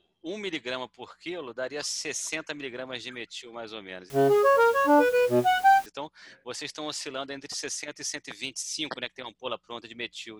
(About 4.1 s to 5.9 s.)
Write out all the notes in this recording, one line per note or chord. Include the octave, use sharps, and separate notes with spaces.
C#3
G#4
C#5
A#4
C#5
D4
B4
B4
B2
F#5
G5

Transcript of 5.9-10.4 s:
Então, vocês estão oscilando entre 60 e 125, né, que tem uma ampola pronta de metil,